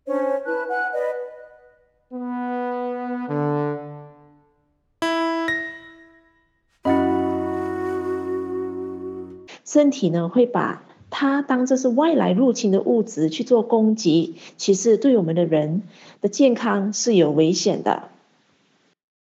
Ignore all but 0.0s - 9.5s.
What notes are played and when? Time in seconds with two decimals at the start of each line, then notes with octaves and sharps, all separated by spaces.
0.07 C#4 D4 C5 C#5
0.45 E4 B4 A5 F#6
0.69 F#5 G#5 F#6
0.93 B4 D5 D#5
2.12 B3
3.28 D3
5.02 E4
5.48 A#6
6.85 F#2 E4 F#4 D#5 F#5 B5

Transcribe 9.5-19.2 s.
身体呢会把它当作是外来入侵的物质去做攻击，其实对我们的人的健康是有危险的。